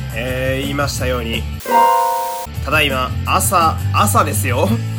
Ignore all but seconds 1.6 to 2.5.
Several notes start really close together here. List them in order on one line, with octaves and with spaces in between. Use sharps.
C5 B4 A#5 F5 C6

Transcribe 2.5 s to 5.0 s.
ただいま朝朝ですよ。